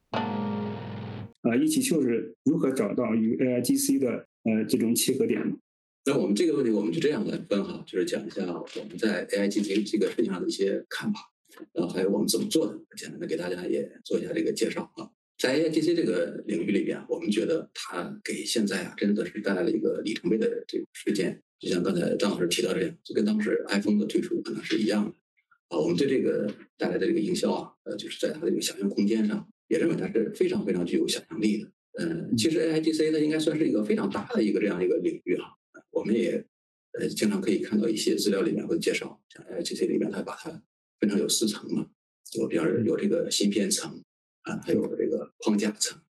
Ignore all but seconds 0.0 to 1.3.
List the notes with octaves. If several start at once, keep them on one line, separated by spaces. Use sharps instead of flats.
B1 G#2 F#3 G#3 A#3 D4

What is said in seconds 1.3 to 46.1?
啊，一起秀是如何找到与 AIGC 的呃这种契合点呢？那我们这个问题，我们就这样来分哈，就是讲一下我们在 AIGC 这个事情上的一些看法。然后还有我们怎么做的，简单的给大家也做一下这个介绍啊。在 AIGC 这个领域里边，我们觉得它给现在啊真的是带来了一个里程碑的这个事件。就像刚才张老师提到这样，就跟当时 iPhone 的推出可能是一样的 啊。我们对这个带来的这个营销啊，呃，就是在它的这个想象空间上，也认为它是非常非常具有想象力的。嗯，其实 AIGC 它应该算是一个非常大的一个这样一个领域啊。我们也 呃经常可以看到一些资料里面会介绍，像 AIGC 里面它把它 分成有四层嘛，有比方说有这个芯片层啊，还有这个框架层，